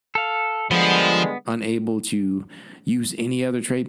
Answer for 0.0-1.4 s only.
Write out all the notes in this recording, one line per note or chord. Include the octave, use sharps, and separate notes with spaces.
A4 F5
D3 F3 G3 G#3 B3